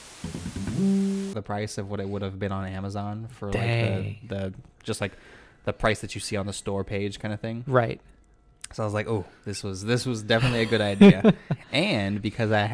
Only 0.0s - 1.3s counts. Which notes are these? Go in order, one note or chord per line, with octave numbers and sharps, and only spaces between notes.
E2
F2
A#2
G2
A2
G3